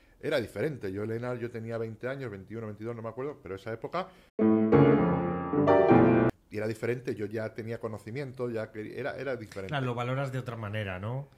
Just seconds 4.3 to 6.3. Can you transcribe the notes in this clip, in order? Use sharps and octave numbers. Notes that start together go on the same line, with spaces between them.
A2 A3
C#2 D3 A3 A#3 C#4
F2
G2 D3
F#4 G4 A#4 D5 E5
F#1 B1 A3 E4 F4 G5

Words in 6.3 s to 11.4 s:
y era diferente, yo ya tenía conocimiento, ya que era, era diferente. Claro, lo valoras de otra manera, ¿no?